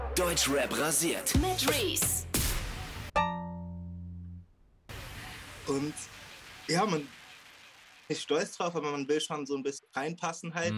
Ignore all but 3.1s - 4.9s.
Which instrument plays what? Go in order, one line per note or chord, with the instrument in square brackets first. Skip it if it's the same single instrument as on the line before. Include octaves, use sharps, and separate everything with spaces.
[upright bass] F2 [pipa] D5 A5 A#5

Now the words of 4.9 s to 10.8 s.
Und ja, man ist stolz drauf, aber man will schon so ein bisschen reinpassen halt Mhm.